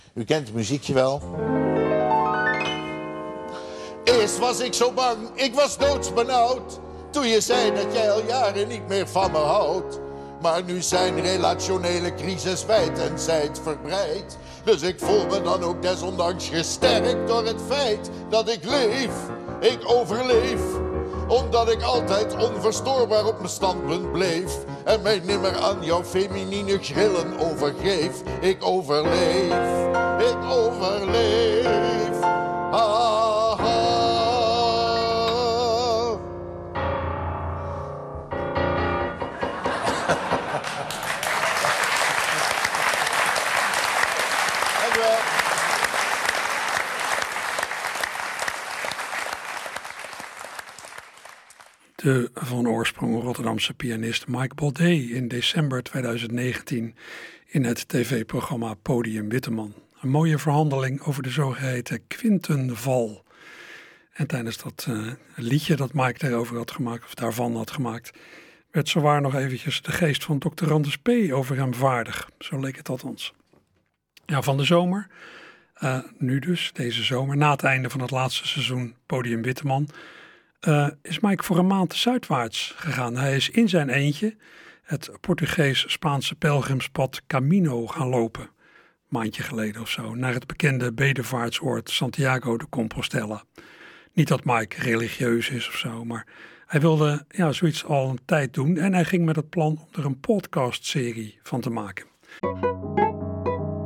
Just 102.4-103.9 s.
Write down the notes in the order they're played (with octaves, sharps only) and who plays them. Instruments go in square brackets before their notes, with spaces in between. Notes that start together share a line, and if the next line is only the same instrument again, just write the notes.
[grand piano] F#2 [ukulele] B4 C#5
[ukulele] B4
[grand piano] D#3 G#3
[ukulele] G#4
A4
[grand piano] F#2
[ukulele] B4
[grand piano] D#3 G#3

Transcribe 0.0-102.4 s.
U kent het muziekje wel. Eerst was ik zo bang, ik was doodsbenauwd. Toen je zei dat jij al jaren niet meer van me houdt. Maar nu zijn relationele crisis wijd en zijd verbreid. Dus ik voel me dan ook desondanks gesterkt door het feit dat ik leef. Ik overleef omdat ik altijd onverstoorbaar op mijn standpunt bleef. En mij nimmer aan jouw feminine grillen overgeef. Ik overleef, ik overleef. Van oorsprong Rotterdamse pianist Mike Baudet in december 2019 in het tv-programma Podium Witteman. Een mooie verhandeling over de zogeheten Quintenval. En tijdens dat eh, liedje dat Mike daarover had gemaakt, of daarvan had gemaakt, werd zowaar nog eventjes de geest van Dr. Anders P. over hem vaardig. Zo leek het althans. Ja, van de zomer, eh, nu dus, deze zomer, na het einde van het laatste seizoen Podium Witteman, eh, is Mike voor een maand zuidwaarts gegaan. Hij is in zijn eentje het Portugees-Spaanse pelgrimspad Camino gaan lopen. Maandje geleden of zo. Naar het bekende bedevaartsoord Santiago de Compostela. Niet dat Mike religieus is of zo, maar hij wilde ja, zoiets al een tijd doen. En hij ging met het plan om er een podcastserie van te maken.